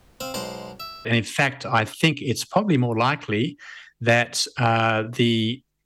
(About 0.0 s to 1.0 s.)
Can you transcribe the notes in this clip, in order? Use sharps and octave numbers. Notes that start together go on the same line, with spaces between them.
C4 C5 F5
B1 G#3 C5 C6 D6
E5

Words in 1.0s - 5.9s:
And in fact, I think it's probably more likely that uh, the